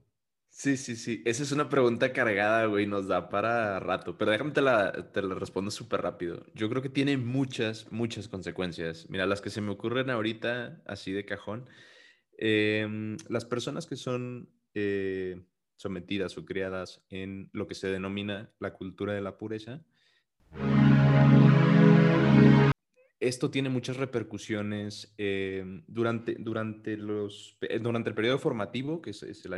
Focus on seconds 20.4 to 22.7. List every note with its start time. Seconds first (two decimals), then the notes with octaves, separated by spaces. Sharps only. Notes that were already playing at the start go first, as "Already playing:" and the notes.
20.50 D#2 C#3 G#3
21.31 C#3 E3 G#3
22.12 D#2 C#3 G#3 D#4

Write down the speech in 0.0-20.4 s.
Sí, sí, sí. Esa es una pregunta cargada, güey, nos da para rato, pero déjame te la, te la respondo súper rápido. Yo creo que tiene muchas, muchas consecuencias. Mira, las que se me ocurren ahorita, así de cajón, em, las personas que son eh, sometidas o criadas en lo que se denomina la cultura de la pureza,